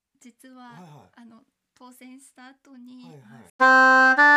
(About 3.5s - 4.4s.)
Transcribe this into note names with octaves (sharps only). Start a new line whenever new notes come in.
C4 C5
D4 D5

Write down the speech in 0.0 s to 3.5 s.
実は、はいはい。あの当選した後に、はいはい。